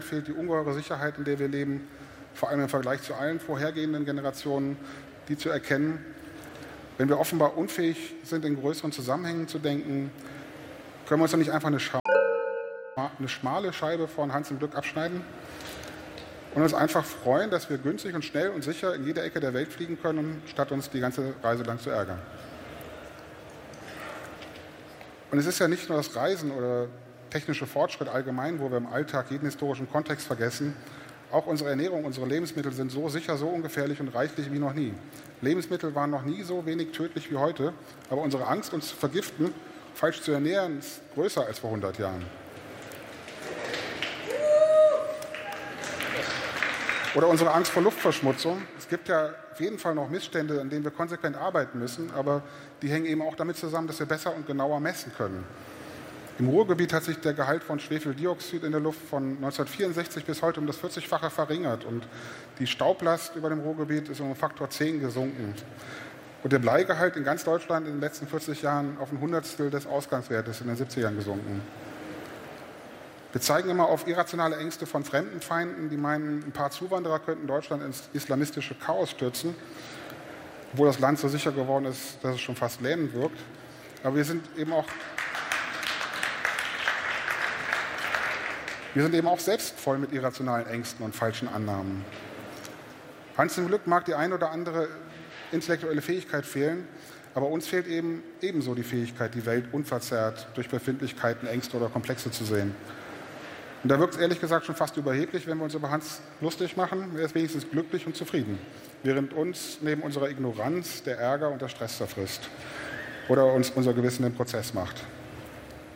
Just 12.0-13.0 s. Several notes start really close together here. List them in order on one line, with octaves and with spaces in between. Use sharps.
A5 C5 C#5 A#4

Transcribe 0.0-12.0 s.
fehlt, die ungeheure Sicherheit, in der wir leben, vor allem im Vergleich zu allen vorhergehenden Generationen, die zu erkennen, wenn wir offenbar unfähig sind, in größeren Zusammenhängen zu denken, können wir uns dann nicht einfach eine,